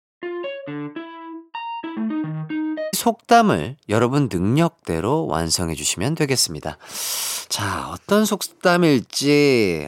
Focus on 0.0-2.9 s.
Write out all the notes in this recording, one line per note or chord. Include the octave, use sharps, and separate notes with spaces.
F4
C#5
D3
E4
A#5
E4
A3
D#4
D#3
D#4
D#5